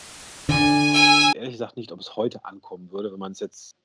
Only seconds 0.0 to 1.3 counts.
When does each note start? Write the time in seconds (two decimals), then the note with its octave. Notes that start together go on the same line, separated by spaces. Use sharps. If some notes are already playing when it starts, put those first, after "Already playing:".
0.49 D3 G#5
0.93 G#5 E6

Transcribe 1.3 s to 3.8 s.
ehrlich gesagt nicht, ob es heute ankommen würde, wenn man es jetzt